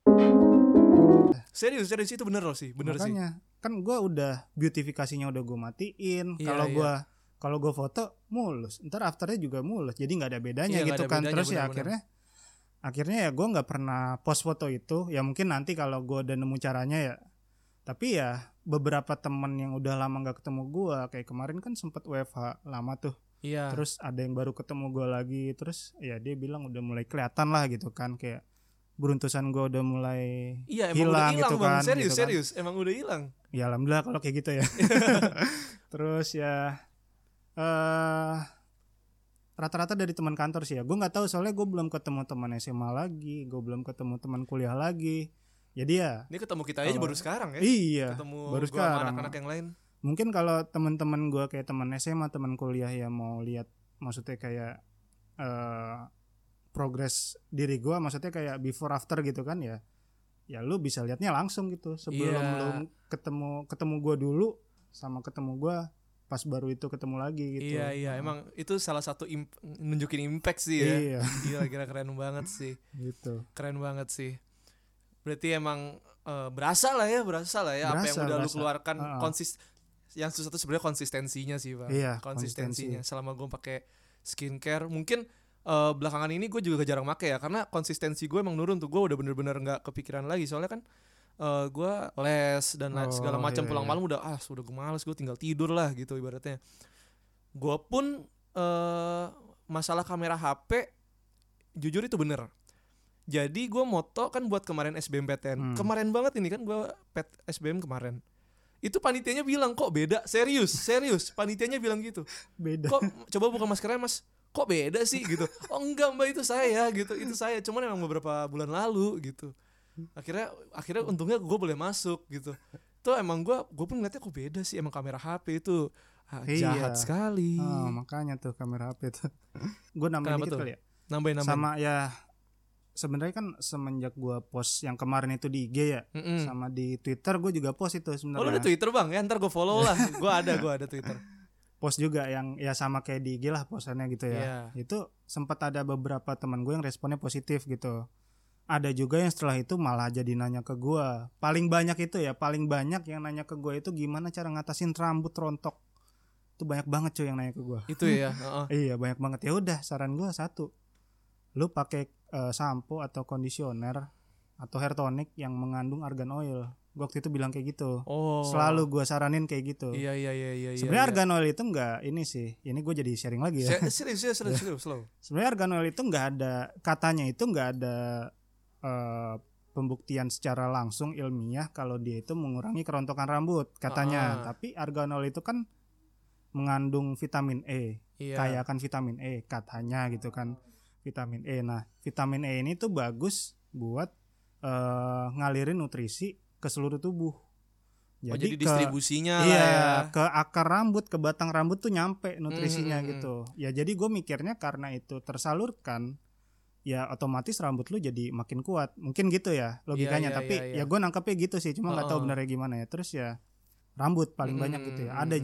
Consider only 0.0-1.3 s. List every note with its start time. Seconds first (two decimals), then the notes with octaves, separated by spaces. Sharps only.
0.06 G#3 B3 C#4
0.29 C4
0.41 C#4 D#4
0.51 C4
0.74 G#3 D4 E4
0.91 D#4 F4
0.97 E3
1.08 E4 F#4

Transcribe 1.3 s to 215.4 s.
Serius, serius itu bener loh sih, bener sih. makanya kan gue udah beautifikasinya udah gue matiin. Iya, Kalau iya. gue kalau gue foto mulus, ntar afternya juga mulus. Jadi nggak ada bedanya Iya, gitu ada kan. bedanya, Terus ya bener-bener. akhirnya akhirnya ya gue nggak pernah post foto itu. Ya mungkin nanti kalau gue udah nemu caranya ya. Tapi ya beberapa temen yang udah lama nggak ketemu gue kayak kemarin kan sempet WFH lama tuh. Iya. Terus ada yang baru ketemu gue lagi. Terus ya dia bilang udah mulai kelihatan lah gitu kan kayak beruntusan gue udah mulai Iya, emang udah hilang hilang gitu bang. kan, Serius, gitu kan. serius. Emang udah hilang. Ya alhamdulillah kalau kayak gitu ya. Terus ya eh rata-rata dari teman kantor sih ya. Gue nggak tahu soalnya gue belum ketemu teman SMA lagi, gue belum ketemu teman kuliah lagi. Jadi ya Ini ketemu kita aja baru sekarang ya. iya Ketemu baru sekarang. anak-anak yang lain. Mungkin kalau teman-teman gue kayak teman SMA, teman kuliah ya mau lihat maksudnya kayak eh progres diri gue, maksudnya kayak before after gitu kan ya. Ya lu bisa lihatnya langsung gitu sebelum Iya. lu ketemu ketemu gue dulu sama ketemu gue pas baru itu ketemu lagi gitu. Iya, iya. Emang itu salah satu imp- nunjukin impact sih ya. Iya, Gila, kira keren banget sih. gitu. Keren banget sih. Berarti emang eh, berasa lah ya, berasa lah ya apa yang Berasa, udah lu berasa. keluarkan Heeh. konsis yang susah tuh sebenarnya konsistensinya sih, Bang. Iya, konsistensinya. Selama gue pakai skincare, mungkin eh, belakangan ini gue juga jarang pakai ya karena konsistensi gue emang nurun tuh. Gue udah bener-bener nggak kepikiran lagi soalnya kan eh, gue les dan Oh, segala macam iya, pulang iya. malam udah ah sudah gue males gue tinggal tidur lah gitu ibaratnya. Gue pun eh masalah kamera HP jujur itu bener. Jadi gue moto kan buat kemarin SBMPTN. Hmm. Kemarin banget ini kan gue pet SBM kemarin. Itu panitianya bilang kok beda, serius, serius. Panitianya bilang gitu. Beda. Kok coba buka maskernya mas? Kok beda sih gitu? Oh enggak mbak itu saya gitu, itu saya. Cuman emang beberapa bulan lalu gitu. Akhirnya akhirnya untungnya gue boleh masuk gitu. Tuh emang gue gue pun ngeliatnya kok beda sih emang kamera HP itu ah, Iya. jahat sekali. Oh, makanya tuh kamera HP tuh. gue nambahin Kenapa dikit tuh? kali ya. Nambahin nambahin. Sama ya sebenarnya kan semenjak gua post yang kemarin itu di IG ya, Mm-mm. sama di Twitter gue juga post itu Oh lu sebenarnya. ada Twitter bang ya ntar gue follow lah Gue ada gue ada Twitter post juga yang ya sama kayak di IG lah postannya gitu ya. Iya. Itu sempat ada beberapa teman gue yang responnya positif gitu. ada juga yang setelah itu malah jadi nanya ke gua paling banyak itu ya paling banyak yang nanya ke gua itu gimana cara ngatasin rambut rontok itu banyak banget cuy yang nanya ke gua Itu ya. heeh. iya banyak banget ya udah saran gua satu lu pakai eh, sampo atau kondisioner atau hair tonic yang mengandung argan oil gua waktu itu bilang kayak gitu Oh. selalu gua saranin kayak gitu Iya iya iya iya. iya, sebenarnya iya. argan oil itu enggak ini sih ini gue jadi sharing lagi ya Se- Serius serius serius serius slow. sebenarnya argan oil itu nggak ada katanya itu nggak ada eh, pembuktian secara langsung ilmiah kalau dia itu mengurangi kerontokan rambut katanya Ah. tapi argan oil itu kan mengandung vitamin E Iya. kaya akan vitamin E katanya gitu kan vitamin E nah vitamin E ini tuh bagus buat eh, ngalirin nutrisi ke seluruh tubuh oh, jadi ke- distribusinya Iya, lah ya. ke akar rambut, ke batang rambut tuh nyampe nutrisinya Hmm, hmm, gitu. Ya jadi gue mikirnya karena itu tersalurkan, ya otomatis rambut lu jadi makin kuat. Mungkin gitu ya logikanya. iya, Tapi iya, iya. ya gue nangkepnya gitu sih, cuma nggak tahu Heeh. benernya gimana ya. Terus ya rambut paling Hmm, banyak gitu ya. hmm, Ada hmm.